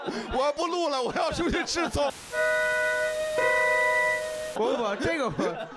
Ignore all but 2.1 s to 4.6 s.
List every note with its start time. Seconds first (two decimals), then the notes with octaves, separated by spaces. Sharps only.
2.33 B4 D#5
3.38 B4 C5 B5